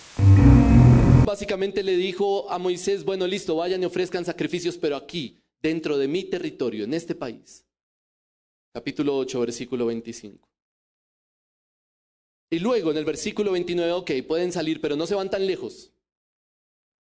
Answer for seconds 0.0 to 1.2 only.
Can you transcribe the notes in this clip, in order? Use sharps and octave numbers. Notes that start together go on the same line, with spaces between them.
G2
B1 C#4
A#3
E1 A1 B2
A1 C#3
E1